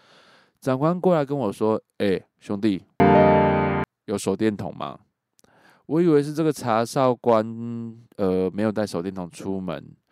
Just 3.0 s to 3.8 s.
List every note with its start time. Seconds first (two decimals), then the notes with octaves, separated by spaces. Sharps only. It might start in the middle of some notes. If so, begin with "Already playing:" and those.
Already playing: F2 D3 G3 A#3 F5
3.15 D#5